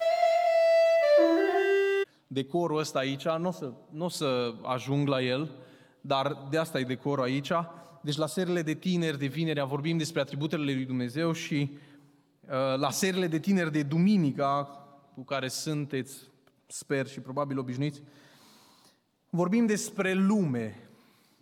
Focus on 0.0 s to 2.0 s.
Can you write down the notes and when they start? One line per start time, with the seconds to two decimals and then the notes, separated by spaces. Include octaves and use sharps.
0.01 E5
0.11 F5
0.22 E5
0.33 F5
0.44 E5
1.02 D5
1.19 E4
1.37 G4
1.49 F4
1.54 G4